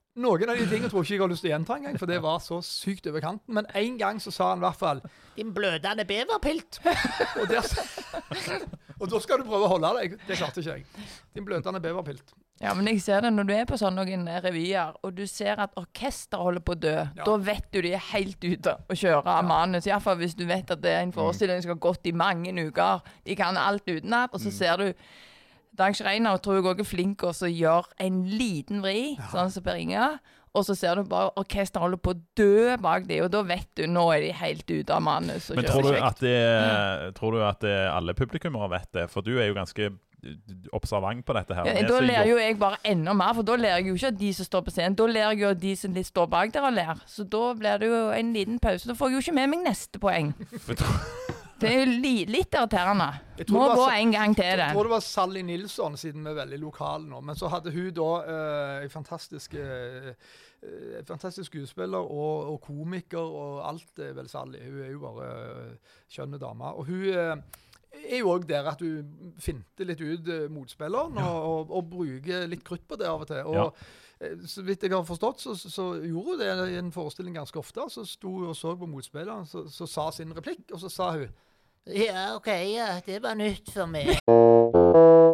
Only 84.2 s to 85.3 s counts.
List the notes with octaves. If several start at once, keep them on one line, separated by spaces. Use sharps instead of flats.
A#2
F2
E3